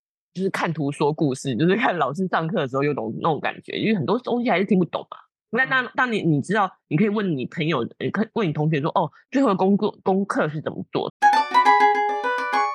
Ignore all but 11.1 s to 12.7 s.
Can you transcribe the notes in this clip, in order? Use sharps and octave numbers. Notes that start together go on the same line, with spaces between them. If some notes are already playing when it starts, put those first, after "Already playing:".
F#4 G#5
A5
D5
F#4 B5
G#4 B5
G#4
G#4
D5
B4
D5
G#4 C#6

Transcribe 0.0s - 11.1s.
就是看图说故事，就是看老师上课的时候有种那种感觉，因为很多东西还是听不懂嘛。那当当你你知道，你可以问你朋友，你可以问你同学说，哦，最后的工作功课是怎么做？